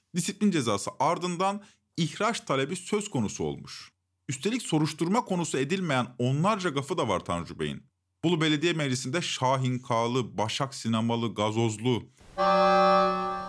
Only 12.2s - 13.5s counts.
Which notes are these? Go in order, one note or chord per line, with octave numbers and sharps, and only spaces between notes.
F#3 D5 G5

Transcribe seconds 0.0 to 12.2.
disiplin cezası ardından ihraç talebi söz konusu olmuş. Üstelik soruşturma konusu edilmeyen onlarca gafı da var Tanju Bey'in. Bolu Belediye Meclisi'nde Şahin Kağlı, Başak Sinemalı, Gazozlu